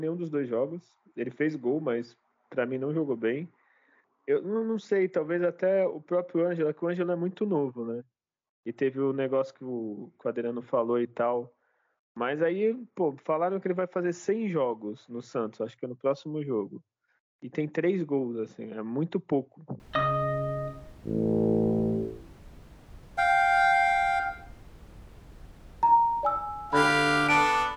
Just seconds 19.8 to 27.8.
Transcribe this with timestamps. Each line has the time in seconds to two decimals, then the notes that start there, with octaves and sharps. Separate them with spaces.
19.95 C#3 D#5 D#6
21.05 A1
23.18 F5 G5
25.83 A#5
26.23 D5 G#5 E6
26.73 D3 G4 F5 B5
27.29 B3 D4 A4 D7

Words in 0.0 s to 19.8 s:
nenhum dos dois jogos. Ele fez gol, mas para mim não jogou bem. Eu não, não sei, talvez até o próprio Ângelo, que o Ângelo é muito novo, né? E teve o negócio que o, que o Adriano falou e tal. Mas aí, pô, falaram que ele vai fazer 100 jogos no Santos, acho que é no próximo jogo. E tem três gols, assim, é muito pouco.